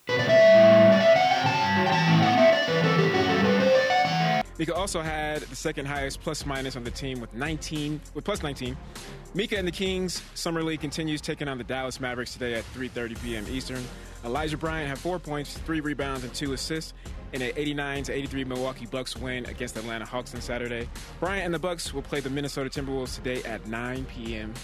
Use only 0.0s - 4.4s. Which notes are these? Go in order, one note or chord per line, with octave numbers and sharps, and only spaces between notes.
B2 B4
D5
A3
E5
G3
A2
G3
G3
D5
C3 E5
C3 F#5
F#3 G5
F#3 A5
G2
F#3
G5
E3 A5
A2 G5
B3 F#5
D4 E5
D4 D5
E3 B4
C4 A4
A2 G4
F#2 F#4
G3 A4
D4 B4
D3 C5
F#2 D5
F#2 F#5
E3 F#5
A3